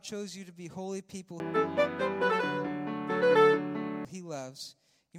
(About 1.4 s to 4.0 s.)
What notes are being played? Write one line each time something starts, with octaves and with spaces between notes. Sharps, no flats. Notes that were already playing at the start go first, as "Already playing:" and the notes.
Already playing: F#2 E3 G3 B3
F#2 A4
B3 D5
G3 C5
F#3 B4
A4
D3 B4
D3
A3
F#3 A4
B4
D3 A4
D3
A3